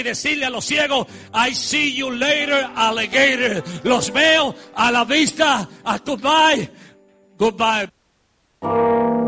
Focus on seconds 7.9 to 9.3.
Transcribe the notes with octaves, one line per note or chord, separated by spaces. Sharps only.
G2 E3 A#3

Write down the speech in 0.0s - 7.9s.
decirle a los ciegos, I see you later, alligator. Los veo a la vista, a goodbye. Goodbye,